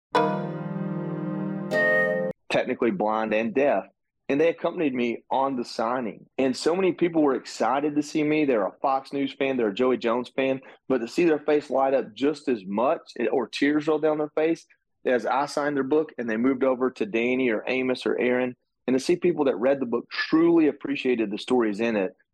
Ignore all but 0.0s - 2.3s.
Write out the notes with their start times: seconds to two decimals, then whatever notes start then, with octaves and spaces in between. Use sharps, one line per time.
0.15 D#3 F3 G3 A#3 D#4 B4
1.71 A3 C4 D#5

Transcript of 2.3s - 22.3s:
technically blind and deaf. And they accompanied me on the signing. And so many people were excited to see me. They're a Fox News fan, they're a Joey Jones fan, but to see their face light up just as much or tears roll down their face as I signed their book and they moved over to Danny or Amos or Aaron, and to see people that read the book truly appreciated the stories in it